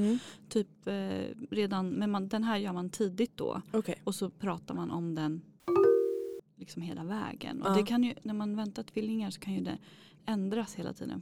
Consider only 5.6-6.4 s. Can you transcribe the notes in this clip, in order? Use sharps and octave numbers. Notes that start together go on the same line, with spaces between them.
F4
G4
A#4